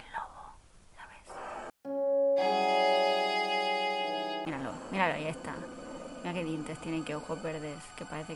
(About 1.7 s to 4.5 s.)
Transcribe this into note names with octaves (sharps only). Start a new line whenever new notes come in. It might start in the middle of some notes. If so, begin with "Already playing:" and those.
C#4
F#3 G3 E4 G#4
E3 D#4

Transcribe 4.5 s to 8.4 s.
Míralo, míralo, ahí está. Mira qué dientes tienen, qué ojos verdes, que parece